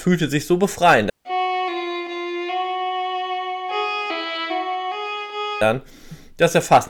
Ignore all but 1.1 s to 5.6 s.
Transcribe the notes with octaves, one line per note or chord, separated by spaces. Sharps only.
F#4
F4
F4
F#4
G#4
E4
F#4
G#4
G#4